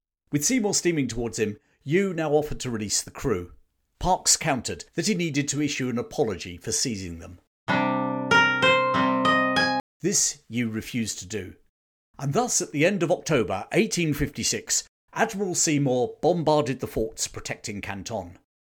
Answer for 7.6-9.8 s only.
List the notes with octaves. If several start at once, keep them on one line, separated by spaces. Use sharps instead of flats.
C3 G3 D4
A#4
C5
C3 G3 C4
D#5
G#5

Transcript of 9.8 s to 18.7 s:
This Ye refused to do. And thus, at the end of October 1856, Admiral Seymour bombarded the forts protecting Canton.